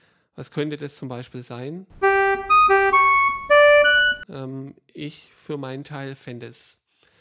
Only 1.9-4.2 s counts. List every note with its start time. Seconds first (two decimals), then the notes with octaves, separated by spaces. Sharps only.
2.02 G4
2.50 D#6
2.69 G4
2.93 C#6
3.50 D5
3.84 F#6